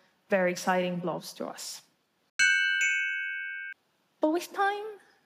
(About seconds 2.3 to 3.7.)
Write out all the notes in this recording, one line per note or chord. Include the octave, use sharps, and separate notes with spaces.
F#6 G6 C#7 E7 F#7
C#7 D#7 E7